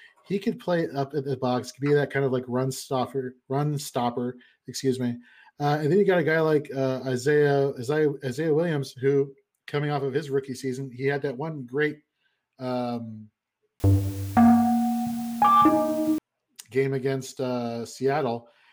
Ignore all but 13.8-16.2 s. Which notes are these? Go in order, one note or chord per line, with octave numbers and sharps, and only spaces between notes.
G2
A#3 F#5
G#5 D6
D#4